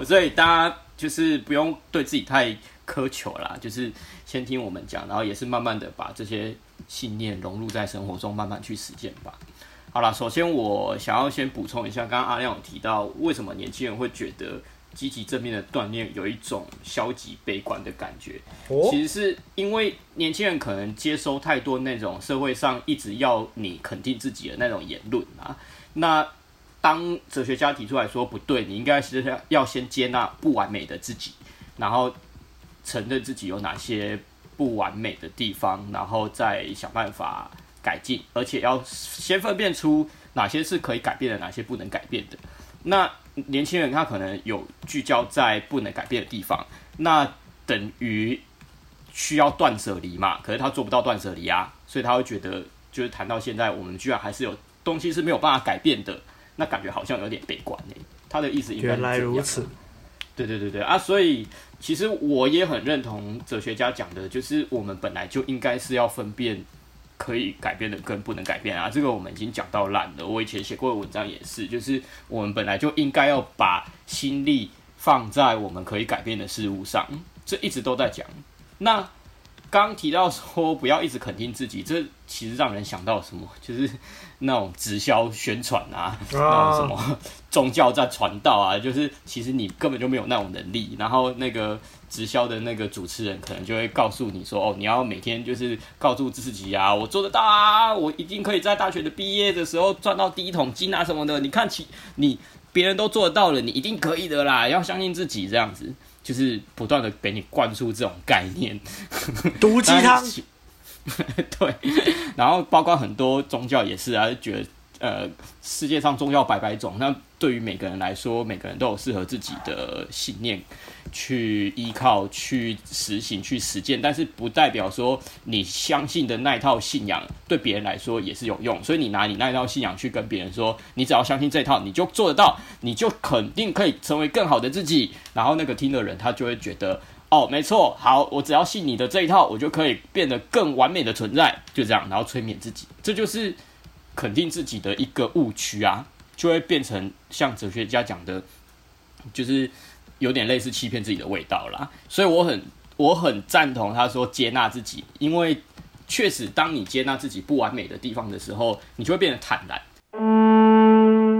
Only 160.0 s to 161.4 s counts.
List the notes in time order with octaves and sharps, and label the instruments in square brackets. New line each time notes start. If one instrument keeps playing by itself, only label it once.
[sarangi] A3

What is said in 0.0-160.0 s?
所以大家就是不用对自己太苛求啦，就是先听我们讲，然后也是慢慢的把这些信念融入在生活中，慢慢去实践吧。好了，首先我想要先补充一下，刚刚阿亮有提到，为什么年轻人会觉得积极正面的锻炼有一种消极悲观的感觉？哦，其实是因为年轻人可能接收太多那种社会上一直要你肯定自己的那种言论啊。那当哲学家提出来说不对，你应该是要先接纳不完美的自己，然后承认自己有哪些不完美的地方，然后再想办法。改进，而且要先分辨出哪些是可以改变的，哪些不能改变的。那年轻人他可能有聚焦在不能改变的地方，那等于需要断舍离嘛？可是他做不到断舍离啊，所以他会觉得，就是谈到现在，我们居然还是有东西是没有办法改变的，那感觉好像有点悲观呢。他的意思应该。原来如此。对对对对啊，所以其实我也很认同哲学家讲的，就是我们本来就应该是要分辨。可以改变的跟不能改变啊，这个我们已经讲到烂了。我以前写过的文章也是，就是我们本来就应该要把心力放在我们可以改变的事物上，这一直都在讲。那刚提到说不要一直肯定自己，这其实让人想到什么？就是那种直销宣传啊，那种什么宗教在传道啊，就是其实你根本就没有那种能力，然后那个。直销的那个主持人可能就会告诉你说：“哦，你要每天就是告诉自己啊，我做得到啊，我一定可以在大学的毕业的时候赚到第一桶金啊什么的。你看起你别人都做得到了，你一定可以的啦，要相信自己。这样子就是不断的给你灌输这种概念，毒鸡汤。对，然后包括很多宗教也是啊，就觉得呃，世界上宗教百百种，那对于每个人来说，每个人都有适合自己的信念。”去依靠、去实行、去实践，但是不代表说你相信的那一套信仰对别人来说也是有用。所以你拿你那一套信仰去跟别人说，你只要相信这套，你就做得到，你就肯定可以成为更好的自己。然后那个听的人他就会觉得，哦，没错，好，我只要信你的这一套，我就可以变得更完美的存在，就这样，然后催眠自己，这就是肯定自己的一个误区啊，就会变成像哲学家讲的，就是。有点类似欺骗自己的味道啦，所以我很我很赞同他说接纳自己，因为确实当你接纳自己不完美的地方的时候，你就会变得坦然，